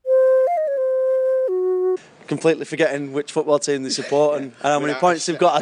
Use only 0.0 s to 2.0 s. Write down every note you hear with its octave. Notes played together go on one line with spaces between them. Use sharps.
C5
F5
D#5
C#5
C5
F#4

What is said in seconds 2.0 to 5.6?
completely forgetting which football team they support and, and how many points they've got.